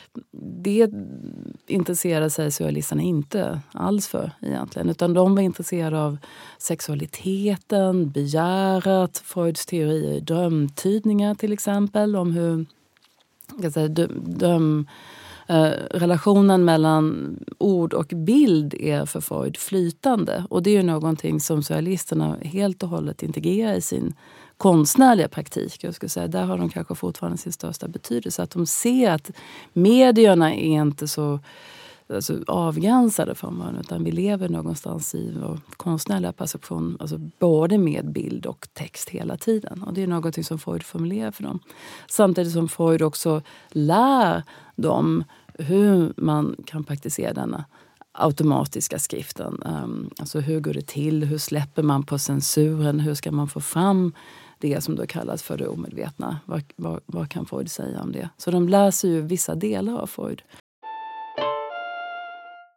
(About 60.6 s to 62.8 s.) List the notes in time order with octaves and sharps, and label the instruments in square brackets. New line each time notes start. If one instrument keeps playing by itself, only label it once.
[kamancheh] A5
[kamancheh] A4 [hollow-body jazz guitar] D5 C6
[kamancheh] F5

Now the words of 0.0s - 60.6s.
det intresserar sig surrealisterna inte alls för egentligen. Utan de var intresserade av sexualiteten, begäret, Freuds teorier i drömtydningar till exempel. Om hur, jag säga, dröm, Eh, relationen mellan ord och bild är för Freud flytande. Och det är ju någonting som surrealisterna helt och hållet integrerar i sin konstnärliga praktik. Jag skulle säga, där har de kanske fortfarande sin största betydelse. Att de ser att medierna är inte så alltså, avgränsade från varandra utan vi lever någonstans i vår konstnärliga perception, alltså både med bild och text hela tiden. Och det är något som Freud formulerar för dem. Samtidigt som Freud också lär dem hur man kan praktisera denna automatiska skriften. Um, alltså hur går det till? Hur släpper man på censuren? Hur ska man få fram det som då kallas för det omedvetna. Vad, vad, vad, kan Freud säga om det? Så de läser ju vissa delar av Freud.